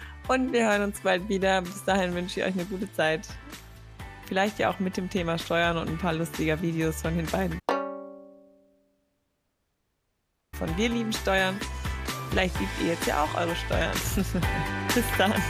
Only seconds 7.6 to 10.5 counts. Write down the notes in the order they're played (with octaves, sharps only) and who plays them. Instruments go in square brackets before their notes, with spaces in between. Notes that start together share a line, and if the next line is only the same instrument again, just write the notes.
[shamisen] G3 C#4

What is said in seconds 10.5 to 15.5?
von Wir lieben Steuern. Vielleicht liebt ihr jetzt ja auch eure Steuern. Bis dann.